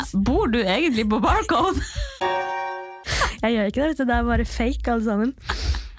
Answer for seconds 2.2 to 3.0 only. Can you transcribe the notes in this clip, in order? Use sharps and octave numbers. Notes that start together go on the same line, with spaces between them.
F#4 C#5 G5 A#5 D6 A#6